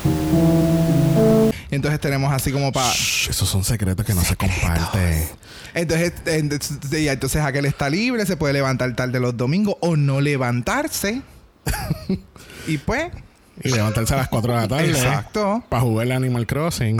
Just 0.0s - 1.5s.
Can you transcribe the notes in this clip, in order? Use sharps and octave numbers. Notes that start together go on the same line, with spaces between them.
D#2
E3
E3
C#3
A3